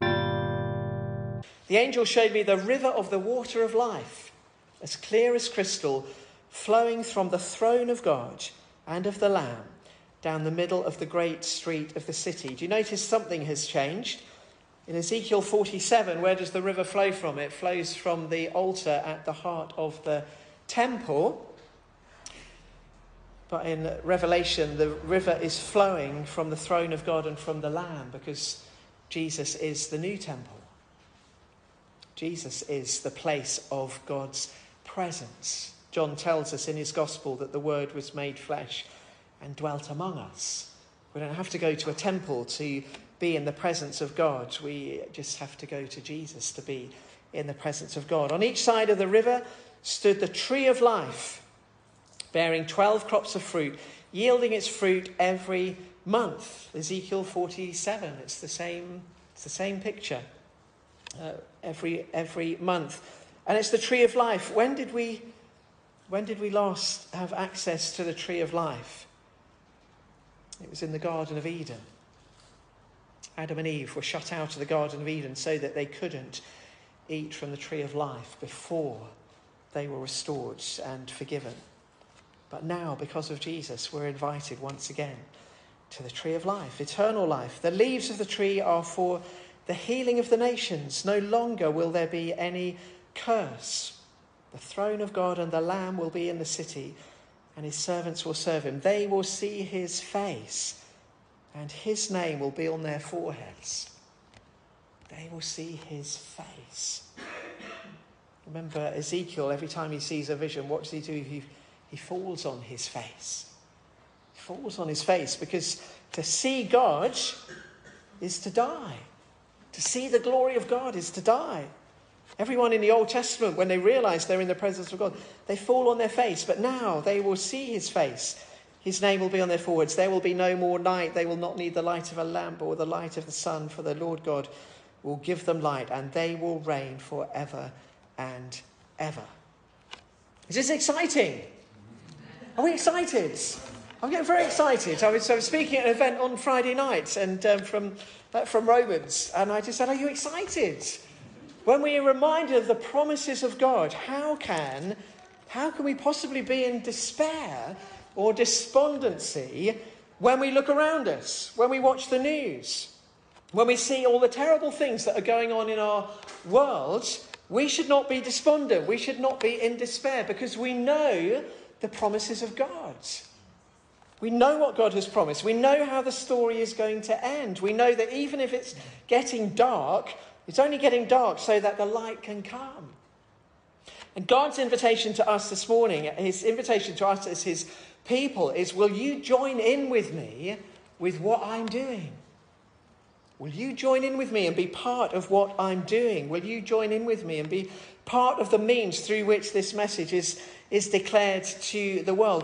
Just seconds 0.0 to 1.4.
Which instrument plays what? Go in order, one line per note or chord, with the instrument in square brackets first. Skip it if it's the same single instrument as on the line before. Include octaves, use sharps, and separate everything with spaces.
[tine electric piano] G1 A#2 G3 F4 G5 A6